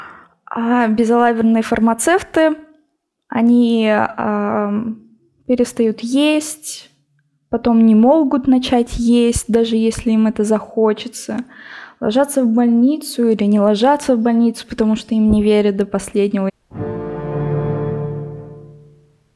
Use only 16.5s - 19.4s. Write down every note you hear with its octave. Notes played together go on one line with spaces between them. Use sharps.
A1 D3 F3